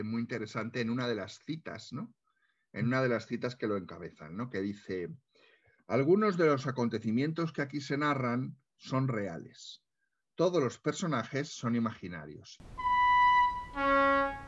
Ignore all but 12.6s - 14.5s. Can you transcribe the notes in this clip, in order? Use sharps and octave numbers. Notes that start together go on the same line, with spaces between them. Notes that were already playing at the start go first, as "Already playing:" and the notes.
B5
C#4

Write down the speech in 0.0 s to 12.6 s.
muy interesante en una de las citas, ¿no? En una de las citas que lo encabezan, ¿no? Que dice, algunos de los acontecimientos que aquí se narran son reales. Todos los personajes son imaginarios.